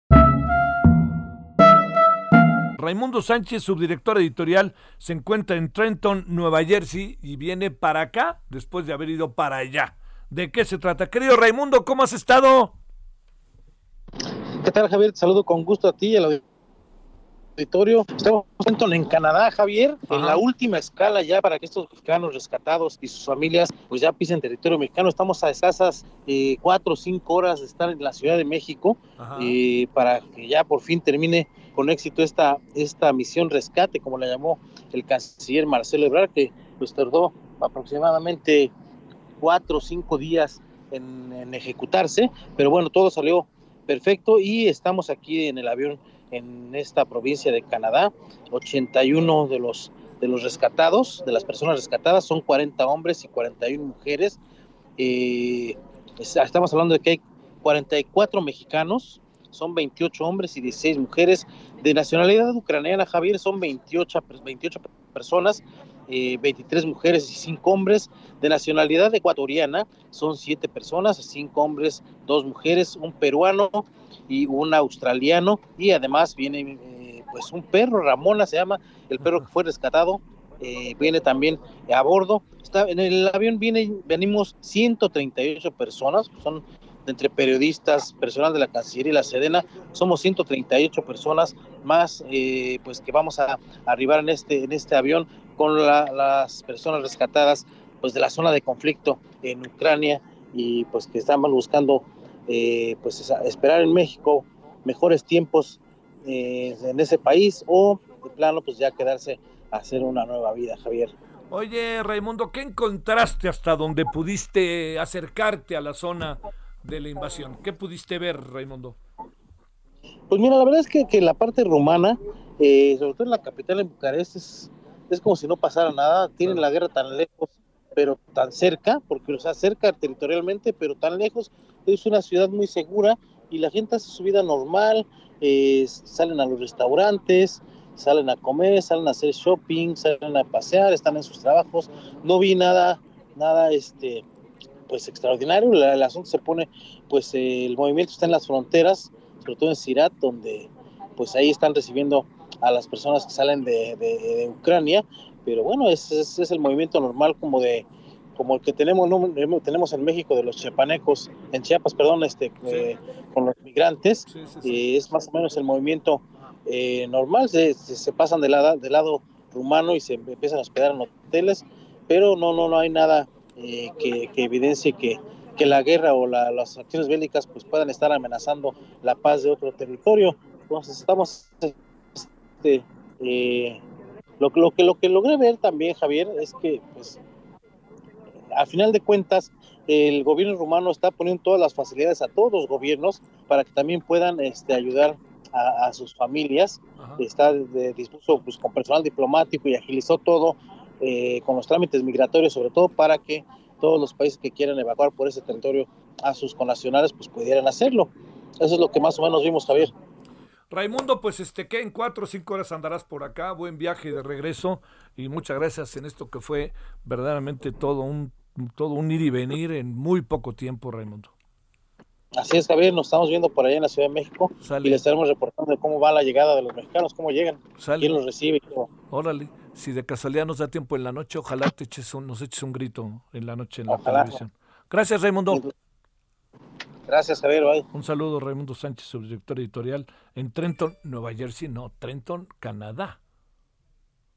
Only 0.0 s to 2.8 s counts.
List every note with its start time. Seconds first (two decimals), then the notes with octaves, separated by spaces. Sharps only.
0.11 C#2 C#3 F3 A#3 C#4 E5
0.48 F5
0.84 F2 E3 A#3
1.59 E3 G3 D4 E5
1.95 E5
2.32 E3 A#3 C#4 F5